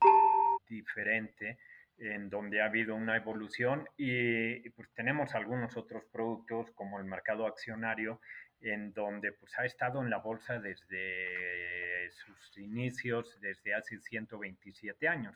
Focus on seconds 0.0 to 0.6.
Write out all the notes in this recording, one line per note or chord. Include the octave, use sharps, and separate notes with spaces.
G4 A5 A#5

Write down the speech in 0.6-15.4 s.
diferente en donde ha habido una evolución y pues tenemos algunos otros productos como el mercado accionario en donde pues ha estado en la bolsa desde sus inicios, desde hace 127 años.